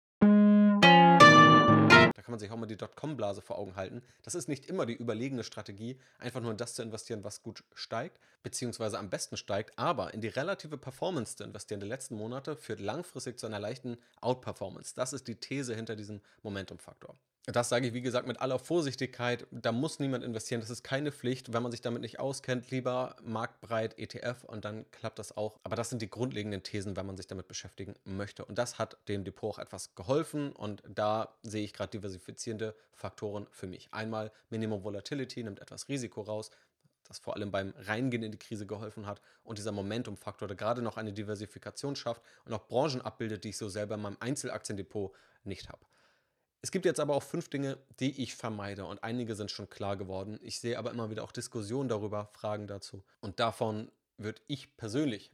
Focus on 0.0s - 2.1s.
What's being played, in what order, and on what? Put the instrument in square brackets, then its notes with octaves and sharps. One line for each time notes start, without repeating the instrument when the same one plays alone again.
[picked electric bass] G#3
[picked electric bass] F3 [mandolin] C#4
[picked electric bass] A1 B2 D#3 [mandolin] D5
[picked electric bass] A2 D#3
[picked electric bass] F#1 E2 A#2 [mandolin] F4 A#4 E5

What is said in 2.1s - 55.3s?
Da kann man sich auch mal die Dotcom-Blase vor Augen halten. Das ist nicht immer die überlegene Strategie, einfach nur in das zu investieren, was gut steigt, beziehungsweise am besten steigt. Aber in die relative Performance zu investieren der letzten Monate führt langfristig zu einer leichten Outperformance. Das ist die These hinter diesem Momentum-Faktor. Das sage ich, wie gesagt, mit aller Vorsichtigkeit. Da muss niemand investieren. Das ist keine Pflicht. Wenn man sich damit nicht auskennt, lieber marktbreit ETF und dann klappt das auch. Aber das sind die grundlegenden Thesen, wenn man sich damit beschäftigen möchte. Und das hat dem Depot auch etwas geholfen. Und da sehe ich gerade diversifizierende Faktoren für mich. Einmal Minimum Volatility nimmt etwas Risiko raus das vor allem beim Reingehen in die Krise geholfen hat und dieser Momentum-Faktor, der gerade noch eine Diversifikation schafft und auch Branchen abbildet, die ich so selber in meinem Einzelaktiendepot nicht habe. Es gibt jetzt aber auch fünf Dinge, die ich vermeide und einige sind schon klar geworden. Ich sehe aber immer wieder auch Diskussionen darüber, Fragen dazu und davon würde ich persönlich